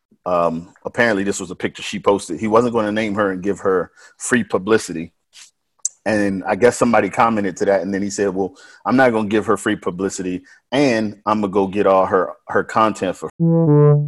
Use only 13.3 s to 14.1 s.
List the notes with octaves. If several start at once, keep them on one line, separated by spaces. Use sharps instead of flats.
E3
D3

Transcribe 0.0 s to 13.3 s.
Um, apparently, this was a picture she posted. He wasn't going to name her and give her free publicity. And I guess somebody commented to that, and then he said, "Well, I'm not going to give her free publicity, and I'm gonna go get all her her content for